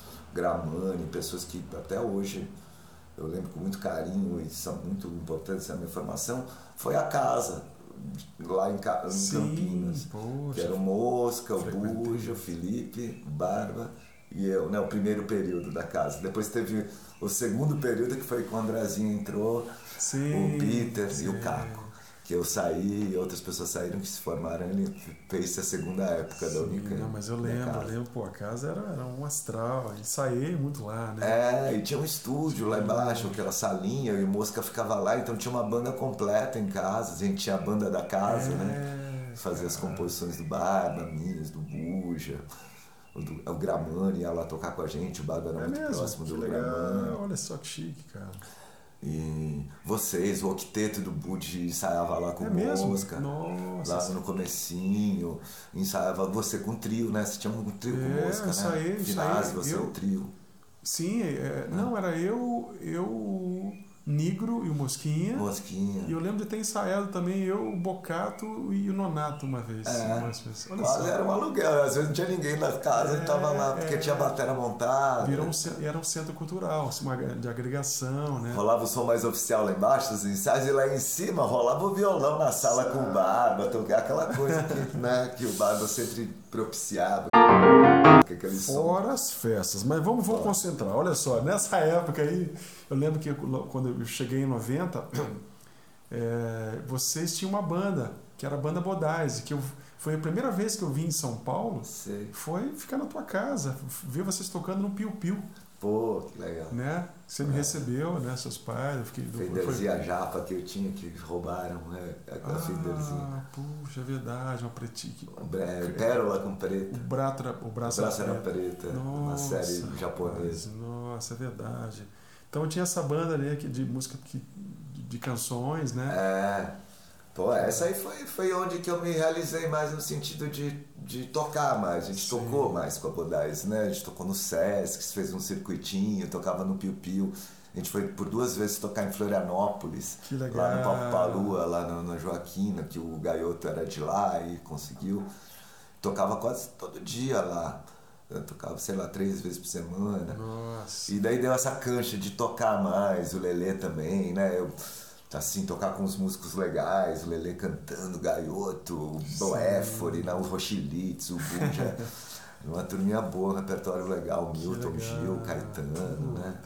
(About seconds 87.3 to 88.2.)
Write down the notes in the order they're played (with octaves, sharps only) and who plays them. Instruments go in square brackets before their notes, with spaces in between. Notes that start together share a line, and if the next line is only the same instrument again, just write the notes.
[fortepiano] A#3 F4 A5 A#5 D6
B1 G4 C6
C3 G#3 G4 A#4
C#3 F4 F#5
C3 D#3 E4 G#4 C#6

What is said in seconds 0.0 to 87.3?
Gramani, pessoas que até hoje eu lembro com muito carinho e são muito importantes na minha formação, foi a casa, lá em, em Sim, Campinas. Poxa, que era o Mosca, o Bujo, o Felipe, o Barba e eu, né? O primeiro período da casa. Depois teve o segundo período que foi quando o Andrezinho entrou, sim, o Peter sim. e o Caco que eu saí e outras pessoas saíram que se formaram, ele fez a segunda época Sim, da Unicamp. Não, mas eu lembro, eu lembro, pô, a casa era, era um astral, ensaiei muito lá, né? É, e tinha um estúdio lá embaixo, aquela salinha, e o Mosca ficava lá, então tinha uma banda completa em casa, a gente tinha a banda da casa, né? é, né? Fazia as composições do Barba, minhas, do Buja. O, do, o Gramani ia lá tocar com a gente, o Barba era é muito mesmo? próximo do legal. Gramani. Olha só que chique, cara. E vocês, o octeto do Bud ensaiava lá com É música. Nossa. Lá no comecinho. Ensaiava você com trio, né? Você tinha um trio com É, música, ensaiei, né? Finazzi, você Eu- o trio. Sim, é, não, era eu, eu, o Nigro e o Mosquinha. Mosquinha. E eu lembro de ter ensaiado também eu, o Bocato e o Nonato uma vez. É. umas vezes. Olha Quase só. era um aluguel, às vezes não tinha ninguém na casa, É, e tava lá, porque é. tinha bateria montada. Virou um, era um centro cultural, assim, uma, de agregação, né? Rolava o som mais oficial lá embaixo, os ensaios, e lá em cima rolava o violão na sala com o Barba, aquela coisa que, né, que o Barba sempre propiciava,